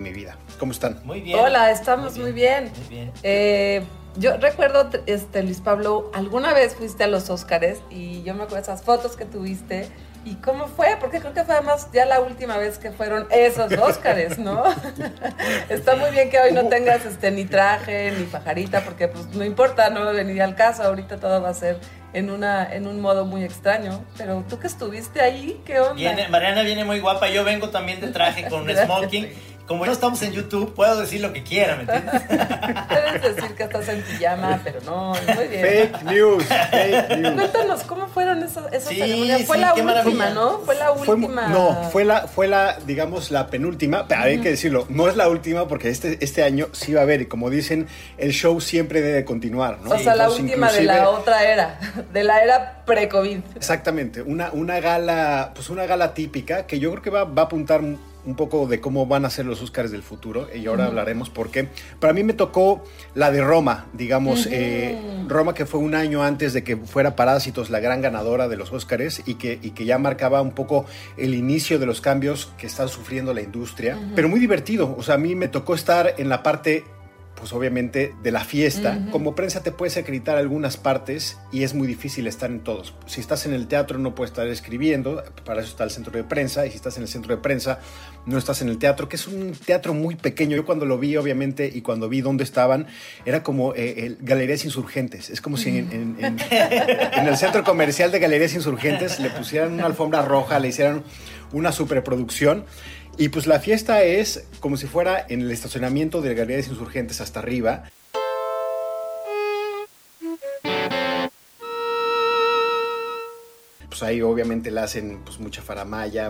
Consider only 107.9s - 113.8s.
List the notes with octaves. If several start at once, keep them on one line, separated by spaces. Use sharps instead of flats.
A4 C5 E5
G#4
E4
C#5
F#3 D4 A4
C4 A4 C#5
A#4 E6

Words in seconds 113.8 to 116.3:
Pues ahí obviamente le hacen pues mucha faramaya,